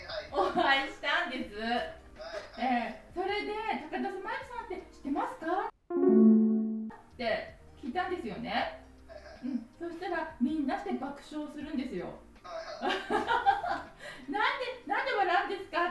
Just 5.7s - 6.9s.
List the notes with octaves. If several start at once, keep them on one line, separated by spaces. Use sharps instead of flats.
F4
C#4
F#4
A3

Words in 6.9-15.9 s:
って聞いたんですよね。はいはい、うん。そしたらみんなして爆笑するんですよ。はいはい、 なんでなんで笑うんですか？